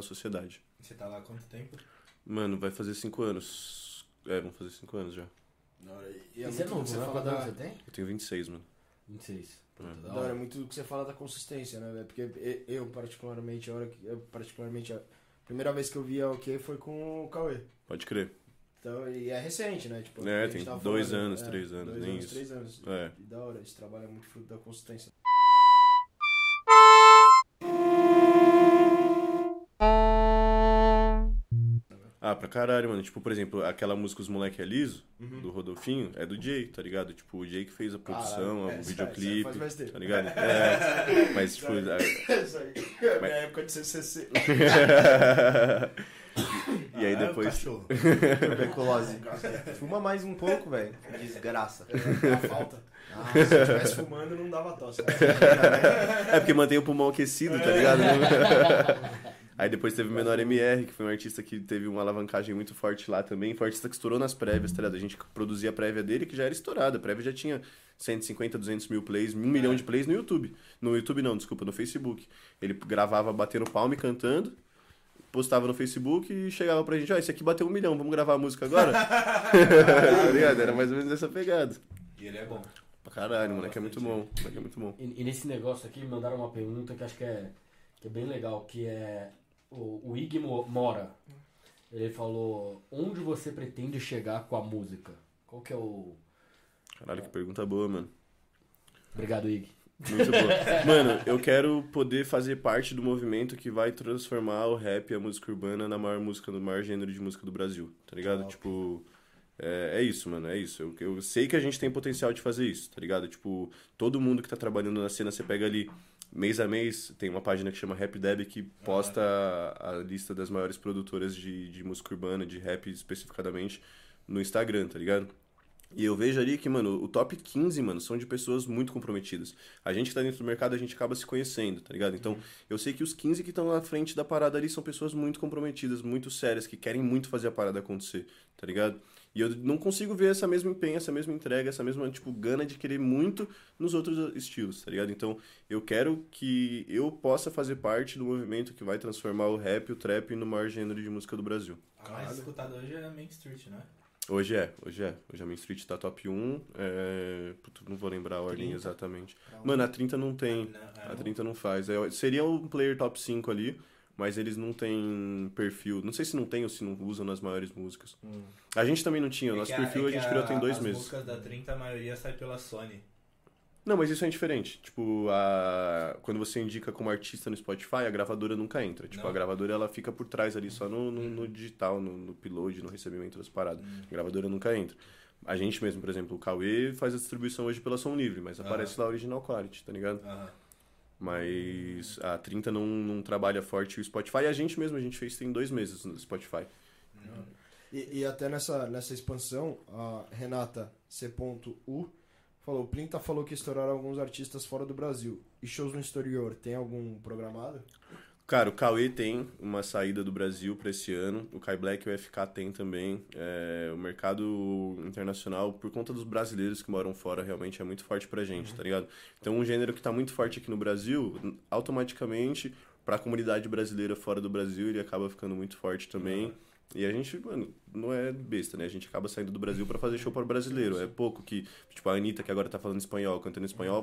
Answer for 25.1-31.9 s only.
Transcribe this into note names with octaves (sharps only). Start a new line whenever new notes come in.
B5
D6
A4 C6 E6
E4 F4
D#1 A3
A#2